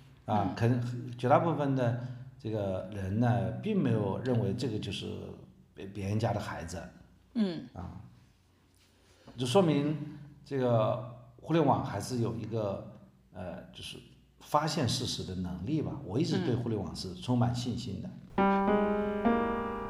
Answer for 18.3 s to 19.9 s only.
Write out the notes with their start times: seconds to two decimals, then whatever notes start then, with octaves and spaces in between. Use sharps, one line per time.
18.38 G3
18.67 G#3
19.25 A#3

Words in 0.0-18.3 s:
啊，可能绝大部分的这个人呢，并没有认为这个就是别别人家的孩子，嗯，啊，就说明这个互联网还是有一个呃，就是发现事实的能力吧。我一直对互联网是充满信心的。